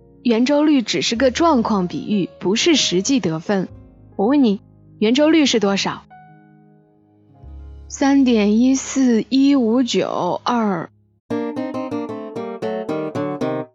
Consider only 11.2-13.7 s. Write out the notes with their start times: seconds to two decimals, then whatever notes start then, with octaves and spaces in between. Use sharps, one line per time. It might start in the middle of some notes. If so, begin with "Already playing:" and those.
11.30 A#3 D4
11.56 C4 D#4
11.74 C4 D#4
11.91 A#3 D4
12.09 A3 C4
12.36 G3 A#3
12.62 F#3 A3
12.89 D#3 G3
13.15 D3 F#3
13.41 C3 D#3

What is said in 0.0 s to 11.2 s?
圆周率只是个状况比喻，不是实际得分。我问你，圆周率是多少？三点一四一五九二，